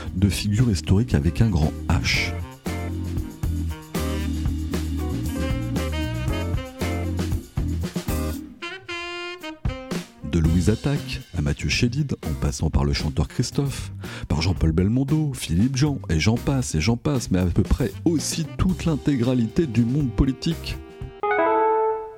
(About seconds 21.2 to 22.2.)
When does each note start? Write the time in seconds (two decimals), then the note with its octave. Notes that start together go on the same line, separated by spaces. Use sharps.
21.23 G#4
21.31 F#5
21.39 E4
21.46 A4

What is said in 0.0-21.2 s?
de figures historiques avec un grand H. De Louise Attaque à Mathieu Chédid, en passant par le chanteur Christophe, par Jean-Paul Belmondo, Philippe Jean, et j'en passe, et j'en passe, mais à peu près aussi toute l'intégralité du monde politique.